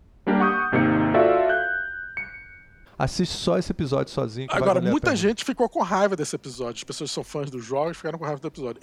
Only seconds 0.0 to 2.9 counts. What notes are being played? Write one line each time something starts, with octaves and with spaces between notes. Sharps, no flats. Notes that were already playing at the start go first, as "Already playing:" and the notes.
G3 A#3 D4 G4 A#4
F#5 C#6 D#6 G6
G#1 C3 A#3 D#4 C#7
F4 F#4 A4 D5 E5 F5
F#6 G6
C#7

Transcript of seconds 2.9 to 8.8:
assiste só esse episódio sozinho. Agora, muita gente ficou com raiva desse episódio. As pessoas que são fãs dos jogos ficaram com raiva do episódio.